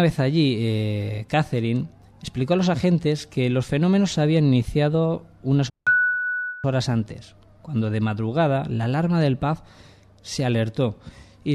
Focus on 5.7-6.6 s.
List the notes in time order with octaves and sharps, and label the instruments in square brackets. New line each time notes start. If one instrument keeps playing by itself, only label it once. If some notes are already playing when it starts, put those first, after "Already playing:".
[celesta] F#6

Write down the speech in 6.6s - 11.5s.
horas antes, cuando de madrugada la alarma del pub se alertó y